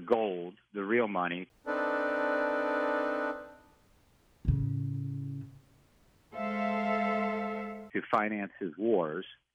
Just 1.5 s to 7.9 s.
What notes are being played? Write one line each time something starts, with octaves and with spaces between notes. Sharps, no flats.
C4 D4 D#4 A4 B4 D5
A2 C#3
G#3 A4 C5 E5 F5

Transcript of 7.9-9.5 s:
to finance his wars